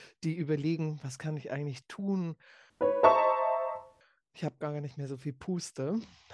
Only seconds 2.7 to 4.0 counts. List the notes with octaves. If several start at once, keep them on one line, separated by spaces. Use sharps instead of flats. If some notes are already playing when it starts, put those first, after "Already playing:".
B4 C#5
C5 D#5 E5 A5 A#5 C#6